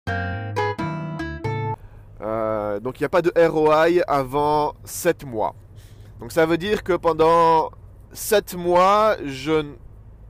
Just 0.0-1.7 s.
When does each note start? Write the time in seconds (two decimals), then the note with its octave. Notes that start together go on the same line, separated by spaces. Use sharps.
0.07 F#2 A#3 C4
0.32 G#2
0.56 G#4 B4
0.78 G2 D#3 F#3 A#3 E4
1.19 D2 E4
1.44 A2 C#3 A#3 A4